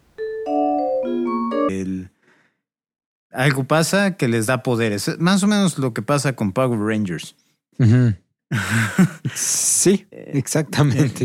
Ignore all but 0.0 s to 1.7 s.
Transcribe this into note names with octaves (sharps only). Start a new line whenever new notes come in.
A4
D4 D5 E5 F#5
C5
B3 F4 G#4
A#3 C#6
D4 G#4 A#4 C#5 D5 D6